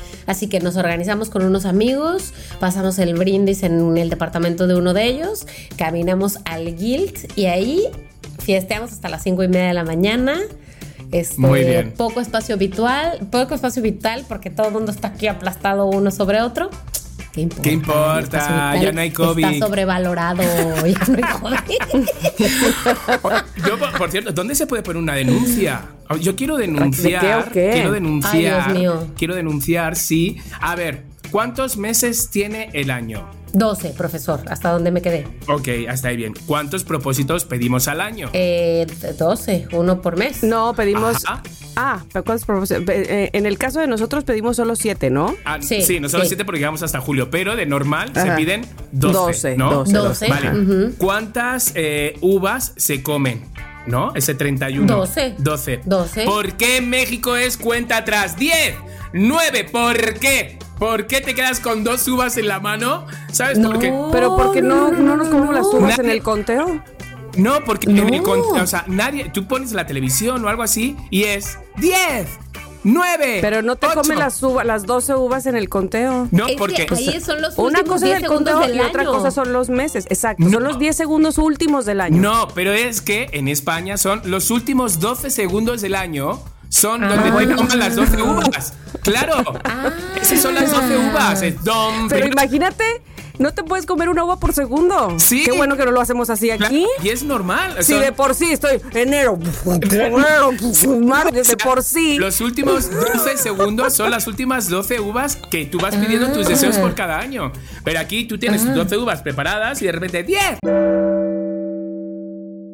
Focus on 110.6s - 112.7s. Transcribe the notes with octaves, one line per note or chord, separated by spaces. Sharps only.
G3 E4 B4 D5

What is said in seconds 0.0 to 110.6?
Así que nos organizamos con unos amigos, pasamos el brindis en el departamento de uno de ellos, caminamos al Guild y ahí fiesteamos hasta las cinco y media de la mañana. Este, Muy bien. Poco espacio vital, poco espacio vital porque todo el mundo está aquí aplastado uno sobre otro. ¿Qué importa? ¿Qué importa? Ya no hay COVID. Está sobrevalorado, ya no hay COVID. yo, por, por cierto, ¿dónde se puede poner una denuncia? Yo quiero denunciar, ¿De qué o qué? quiero denunciar, Ay, Dios mío. quiero denunciar, sí. A ver, ¿cuántos meses tiene el año? 12, profesor, hasta donde me quedé. Ok, hasta ahí bien. ¿Cuántos propósitos pedimos al año? Eh, 12, uno por mes. No, pedimos. Ajá. Ah, pero ¿cuántos propósitos? Eh, En el caso de nosotros pedimos solo siete, ¿no? Ah, Sí, sí, no solo sí. 7 porque llegamos hasta julio, pero de normal se Ajá. piden 12, 12, ¿no? 12, 12, Vale. ujú. ¿Cuántas eh, uvas se comen? ¿No? Ese 31. 12. 12. 12. ¿Por qué México es cuenta atrás? 10. 9. ¿Por qué? ¿Por qué te quedas con dos uvas en la mano? ¿Sabes por qué? Pero porque no, no nos comemos las uvas en el conteo. No, porque en el con- o sea, nadie, tú pones la televisión o algo así y es 10, 9. Pero no te comes las uvas, las 12 uvas en el conteo. No, Es que porque ahí son los Una cosa 10 es el conteo y otra cosa son los meses. Exacto. No. Son los 10 segundos últimos del año. No, pero es que en España son los últimos 12 segundos del año. Son Ah. donde te toman las 12 uvas. Claro. Ah. Esas son las 12 uvas. Es dom, Pero imagínate no te puedes comer una uva por segundo. Sí. Qué bueno que no lo hacemos así aquí. y es normal. Si son- de por sí estoy enero, enero, marzo, de por sí. Los últimos 12 segundos son las últimas 12 uvas que tú vas pidiendo tus deseos por cada año. Pero aquí tú tienes tus 12 uvas preparadas y de repente 10,